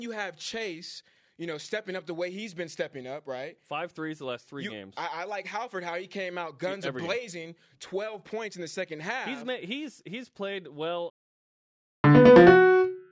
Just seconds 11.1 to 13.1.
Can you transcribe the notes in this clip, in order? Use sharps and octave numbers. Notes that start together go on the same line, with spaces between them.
D3
B3
B3
F3
F#4